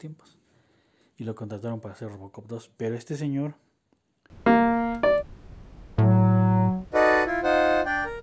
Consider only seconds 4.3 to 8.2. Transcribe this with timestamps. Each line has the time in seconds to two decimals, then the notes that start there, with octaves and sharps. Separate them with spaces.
4.46 A#3
5.03 D5
5.98 A2 F#3
6.94 D#4 F#4 A4 B4 D5 D#5
7.27 E4 F4
7.43 D#4 F4 C5 F#5
7.86 D4 D5 G5
8.05 A#4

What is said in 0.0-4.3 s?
tiempos y lo contrataron para hacer Robocop 2. Pero este señor,